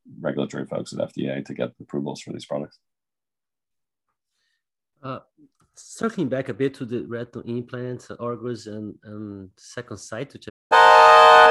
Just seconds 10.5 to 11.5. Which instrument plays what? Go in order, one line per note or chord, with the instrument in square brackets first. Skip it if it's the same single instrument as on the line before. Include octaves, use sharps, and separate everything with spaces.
[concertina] A#4 C5 D#5 F#5 G#5 A5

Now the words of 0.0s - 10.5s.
regulatory folks at FDA to get approvals for these products. Uh, circling back a bit to the retinal implants, Argus and, and Second Sight, which I